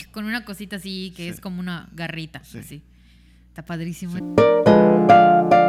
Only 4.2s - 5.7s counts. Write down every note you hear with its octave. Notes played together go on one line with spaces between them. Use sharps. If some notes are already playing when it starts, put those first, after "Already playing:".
Already playing: F3 D4
A#4 D5
D3 F3 G#3 B4 D#5
D5 F5
D5 F5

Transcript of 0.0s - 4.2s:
Con una cosita así que Sí. es como una garrita. Sí. Sí. Está padrísimo Sí.